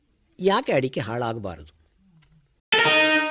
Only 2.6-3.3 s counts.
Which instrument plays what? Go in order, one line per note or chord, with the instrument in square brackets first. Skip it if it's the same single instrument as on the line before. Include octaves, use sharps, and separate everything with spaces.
[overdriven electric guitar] A4
A#4
D#4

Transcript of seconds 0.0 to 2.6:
ಯಾಕೆ ಅಡಿಕೆ ಹಾಳಾಗಬಾರದು?